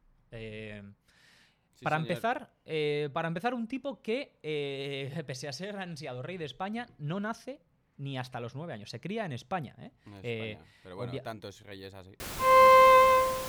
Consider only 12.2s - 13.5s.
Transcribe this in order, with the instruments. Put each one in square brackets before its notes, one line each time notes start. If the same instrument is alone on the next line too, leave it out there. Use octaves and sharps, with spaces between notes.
[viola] C5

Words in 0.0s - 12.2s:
Eh, Sí, para señor. empezar, eh, para empezar, un tipo que, pese a ser ansiado rey de España, no nace ni hasta los nueve años. Se cría en España. ¿eh? En Eh, España. Pero bueno, tantos reyes así.